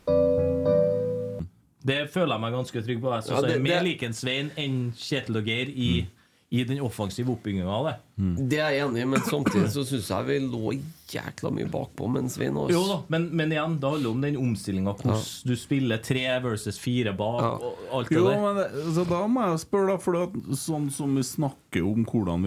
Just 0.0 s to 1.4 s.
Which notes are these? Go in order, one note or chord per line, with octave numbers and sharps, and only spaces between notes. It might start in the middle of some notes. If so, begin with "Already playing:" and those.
F2 D3 F3 C4 B4 D5
F2 D3 F3 C4
A2 E3 G3 B3 B4 D5